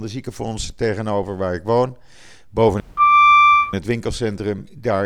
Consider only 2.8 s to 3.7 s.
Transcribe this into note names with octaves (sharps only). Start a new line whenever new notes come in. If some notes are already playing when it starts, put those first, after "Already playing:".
D6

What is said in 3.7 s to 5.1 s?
het winkelcentrum. Daar